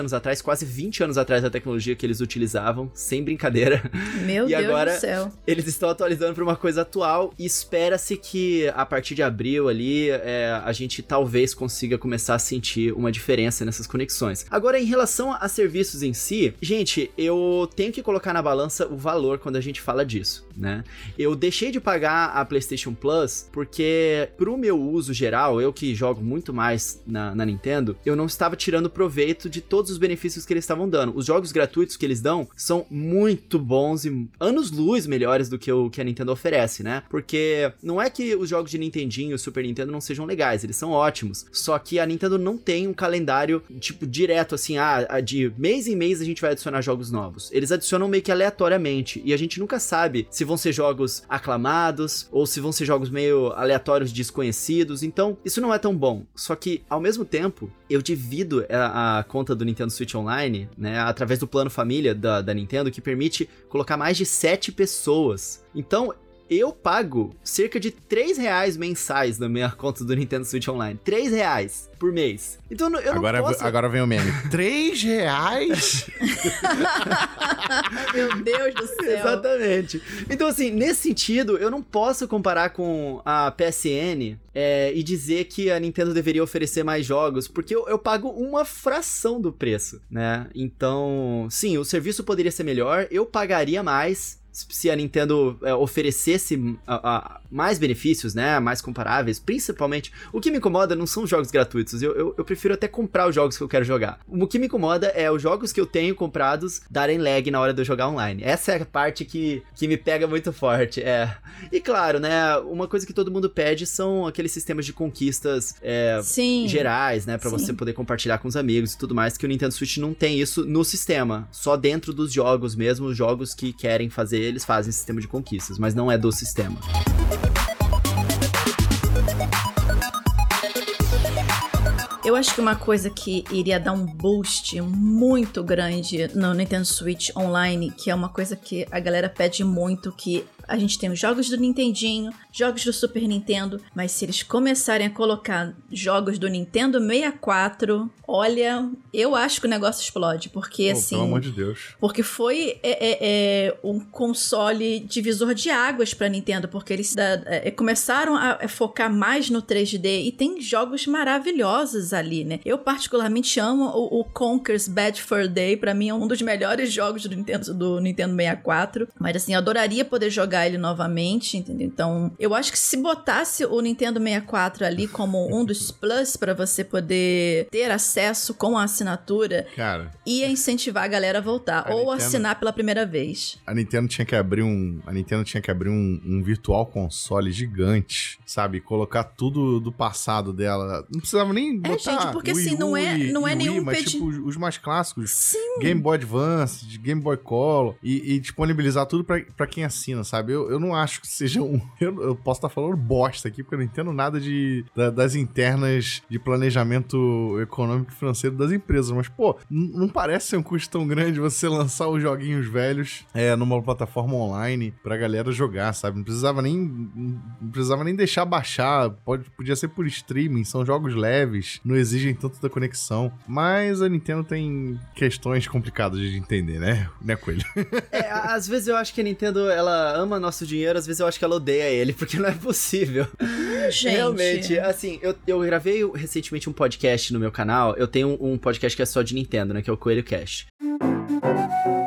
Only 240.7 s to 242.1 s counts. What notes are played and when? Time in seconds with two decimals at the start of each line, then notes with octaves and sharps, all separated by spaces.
240.81 D4
241.01 A1 A2 E3 A3 C4
241.28 D4
241.42 F#2 D3 G3 B3 F#4 C5
241.56 G5
241.69 F#5
241.84 B2 F#3 C4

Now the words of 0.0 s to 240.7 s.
anos atrás, quase 20 anos atrás a tecnologia que eles utilizavam, sem brincadeira. Meu e Deus agora, do céu. Eles estão atualizando para uma coisa atual e espera-se que a partir de abril ali é, a gente talvez consiga começar a sentir uma diferença nessas conexões. Agora, em relação a serviços em si, gente, eu tenho que colocar na balança o valor quando a gente fala disso, né? Eu deixei de pagar a PlayStation Plus porque, pro meu uso geral, eu que jogo muito mais na, na Nintendo, eu não estava tirando proveito de todos os benefícios que eles estavam dando. Os jogos gratuitos que eles dão são muito bons e anos-luz melhores do que o que a Nintendo oferece, né? Porque não é que os jogos de Nintendinho e Super Nintendo não sejam legais, eles são ótimos. Só que a Nintendo não tem um calendário, tipo, direto assim, ah, de mês em mês a gente vai adicionar jogos novos. Eles adicionam meio que aleatoriamente e a gente nunca sabe se vão ser jogos aclamados ou se vão ser jogos meio aleatórios desconhecidos. Então, isso não é tão bom. Só que, ao mesmo tempo, eu divido a, a conta do Nintendo Switch Online, né, através do plano família da, da Nintendo, que permite colocar mais de 7 pessoas. Então, eu pago cerca de 3 reais mensais na minha conta do Nintendo Switch Online. 3 reais por mês. Então eu agora, não posso... Agora vem o meme. 3 reais? Meu Deus do céu. Exatamente. Então, assim, nesse sentido, eu não posso comparar com a PSN é, e dizer que a Nintendo deveria oferecer mais jogos, porque eu, eu pago uma fração do preço, né? Então, sim, o serviço poderia ser melhor, eu pagaria mais se a Nintendo é, oferecesse a, a, mais benefícios, né, mais comparáveis, principalmente, o que me incomoda não são jogos gratuitos, eu, eu, eu, prefiro até comprar os jogos que eu quero jogar. O que me incomoda é os jogos que eu tenho comprados darem lag na hora de eu jogar online. Essa é a parte que, que me pega muito forte, é. E claro, né, uma coisa que todo mundo pede são aqueles sistemas de conquistas é, gerais, né, para você poder compartilhar com os amigos e tudo mais, que o Nintendo Switch não tem isso no sistema, só dentro dos jogos mesmo, os jogos que querem fazer eles fazem sistema de conquistas, mas não é do sistema. Eu acho que uma coisa que iria dar um boost muito grande no Nintendo Switch Online, que é uma coisa que a galera pede muito, que a gente tem os jogos do Nintendinho, jogos do Super Nintendo, mas se eles começarem a colocar jogos do Nintendo 64, olha, eu acho que o negócio explode, porque oh, assim. Pelo amor de Deus. Porque foi é, é, é um console divisor de águas pra Nintendo, porque eles da, é, começaram a focar mais no 3D e tem jogos maravilhosos ali, né? Eu particularmente amo o, o Conker's Bad Fur Day, para mim é um dos melhores jogos do Nintendo, do Nintendo 64, mas assim, eu adoraria poder jogar ele novamente, entendeu? Então, eu acho que se botasse o Nintendo 64 ali como um dos plus para você poder ter acesso com a assinatura, Cara, ia incentivar a galera a voltar A ou Nintendo- assinar pela primeira vez. a Nintendo tinha que abrir um, a Nintendo tinha que abrir um, um virtual console gigante, sabe? Colocar tudo do passado dela. Não precisava nem botar gente, porque, Wii assim, não U é- não é e Wii, nenhum mas pedi- tipo os, mais clássicos. Sim. Game Boy Advance, Game Boy Color e, e disponibilizar tudo pra quem assina, sabe? Sabe? Eu, eu não acho que seja um. Eu, eu posso estar falando bosta aqui, porque eu não entendo nada de, da, das internas de planejamento econômico e financeiro das empresas. Mas, pô, não parece ser um custo tão grande você lançar os joguinhos velhos é, numa plataforma online pra galera jogar, sabe? Não precisava nem. Não precisava nem deixar baixar. Pode, podia ser por streaming, são jogos leves, não exigem tanto da conexão. Mas a Nintendo tem questões complicadas de entender, né? Né, Coelho? É, às vezes eu acho que a Nintendo, ela ama nosso dinheiro, às vezes eu acho que ela odeia ele, porque não é possível. Gente. Realmente, assim, eu, eu gravei recentemente um podcast no meu canal, eu tenho um, um podcast que é só de Nintendo, né, que é o Coelho Cash.